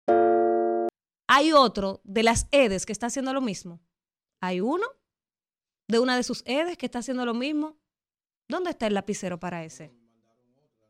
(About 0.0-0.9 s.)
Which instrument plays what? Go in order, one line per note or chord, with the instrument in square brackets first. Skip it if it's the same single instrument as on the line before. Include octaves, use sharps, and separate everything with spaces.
[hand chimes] A#3 F4 A4 D5 F5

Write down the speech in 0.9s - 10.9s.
hay otro de las EDES que está haciendo lo mismo? Hay uno de una de sus EDES que está haciendo lo mismo. ¿Dónde está el lapicero para ese?